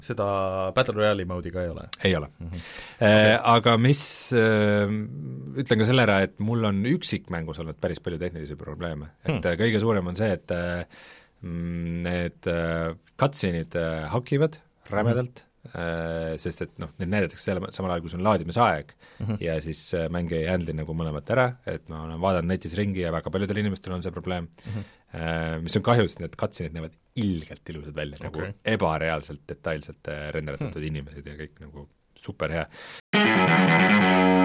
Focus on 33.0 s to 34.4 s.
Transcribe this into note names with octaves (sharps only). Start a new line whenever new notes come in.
G#3
A2
F#2
E2
F#2
E2
F#2
G#2
F#2